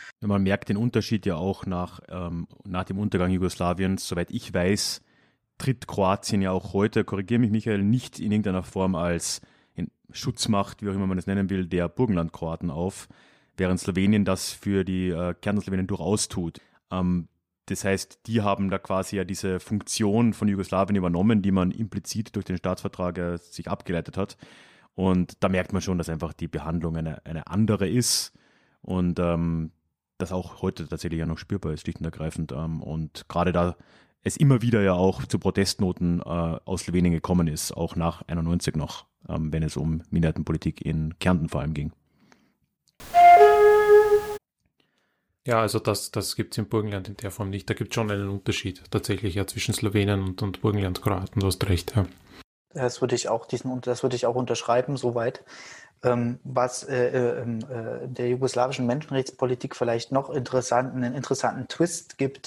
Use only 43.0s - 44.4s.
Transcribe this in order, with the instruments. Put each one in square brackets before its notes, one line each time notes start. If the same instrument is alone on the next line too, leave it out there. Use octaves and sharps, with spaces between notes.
[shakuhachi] F5
G#4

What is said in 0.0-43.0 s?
Man merkt den Unterschied ja auch nach, ähm, nach dem Untergang Jugoslawiens. Soweit ich weiß, tritt Kroatien ja auch heute, korrigiere mich Michael, nicht in irgendeiner Form als Schutzmacht, wie auch immer man es nennen will, der Burgenlandkroaten auf, während Slowenien das für die äh, Kärntner durchaus tut. Ähm, das heißt, die haben da quasi ja diese Funktion von Jugoslawien übernommen, die man implizit durch den Staatsvertrag äh, sich abgeleitet hat. Und da merkt man schon, dass einfach die Behandlung eine, eine andere ist und ähm, das auch heute tatsächlich ja noch spürbar ist, schlicht und ergreifend. Ähm, und gerade da es immer wieder ja auch zu Protestnoten äh, aus Slowenien gekommen ist, auch nach 91 noch, ähm, wenn es um Minderheitenpolitik in Kärnten vor allem ging.